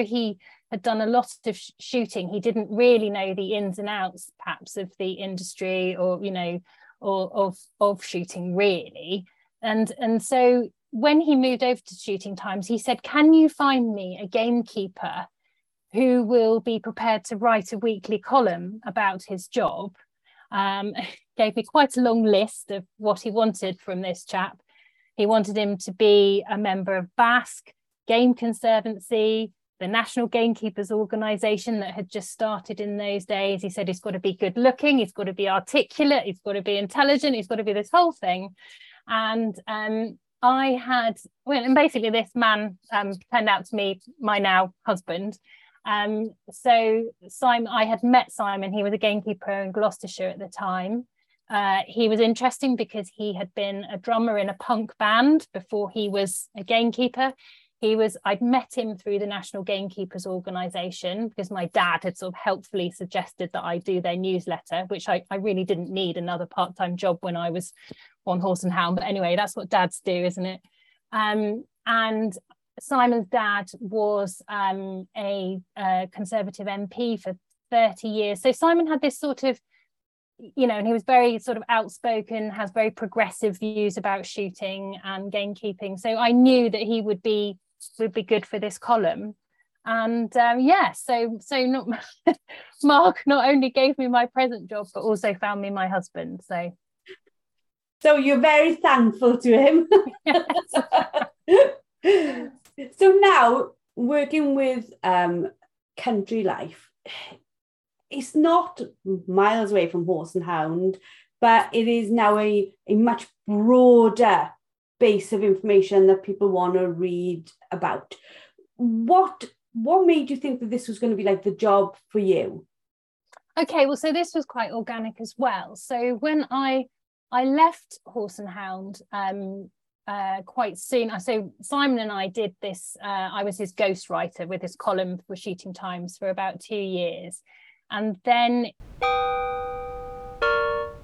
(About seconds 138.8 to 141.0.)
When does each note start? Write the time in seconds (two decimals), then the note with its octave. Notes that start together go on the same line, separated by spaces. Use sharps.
139.02 B4 G5 D#6
140.42 A#4 D5 C#6 F6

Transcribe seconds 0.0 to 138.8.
he had done a lot of sh- shooting, he didn't really know the ins and outs, perhaps, of the industry or, you know, or of, of shooting really. And, and so when he moved over to Shooting Times, he said, Can you find me a gamekeeper who will be prepared to write a weekly column about his job um, gave me quite a long list of what he wanted from this chap. He wanted him to be a member of BASC, Game Conservancy, the National Gamekeepers Organisation that had just started in those days. He said he's got to be good looking, he's got to be articulate, he's got to be intelligent, he's got to be this whole thing. And um, I had, well, and basically this man um, turned out to be my now husband. Um, so Simon, I had met Simon. He was a gamekeeper in Gloucestershire at the time. Uh, he was interesting because he had been a drummer in a punk band before he was a gamekeeper. He was, I'd met him through the National Gamekeepers Organisation because my dad had sort of helpfully suggested that I do their newsletter, which I, I really didn't need another part time job when I was on Horse and Hound. But anyway, that's what dads do, isn't it? Um, and Simon's dad was um, a, a, Conservative MP for 30 years. So Simon had this sort of, you know, and he was very sort of outspoken, has very progressive views about shooting and gamekeeping. So I knew that he would be would be good for this column. And um, yeah, so so not Mark not only gave me my present job, but also found me my husband. So So you're very thankful to him. so now working with um, country life, it's not miles away from horse and hound, but it is now a, a much broader base of information that people want to read about. What what made you think that this was going to be like the job for you? Okay, well, so this was quite organic as well. So when I I left Horse and Hound um, uh, quite soon. So Simon and I did this. Uh, I was his ghostwriter with his column for Shooting Times for about two years, and then